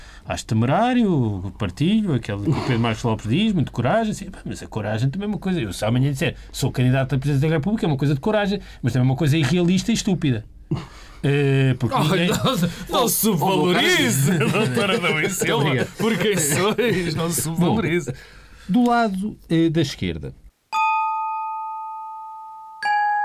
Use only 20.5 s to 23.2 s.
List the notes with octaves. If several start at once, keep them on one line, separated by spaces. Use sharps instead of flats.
A5 D#6 D#7
G#5 G#6